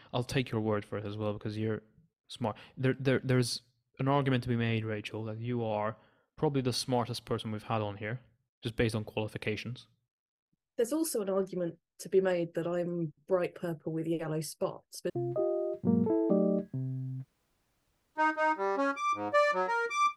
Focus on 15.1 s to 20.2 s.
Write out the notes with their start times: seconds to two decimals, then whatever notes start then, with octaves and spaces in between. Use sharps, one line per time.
15.15 C3 F4
15.36 F4 G4 D#5
15.83 G#2 B2 F#3 G#3 A#3
16.06 E4 A4
16.30 F#3 A3 D#4 G4 D5 D#5
16.73 C3
18.18 D#4
18.36 D#4
18.57 G3
18.77 C#4
18.96 D6
19.13 G#2
19.34 D5
19.53 F#3
19.68 A#4
19.90 D6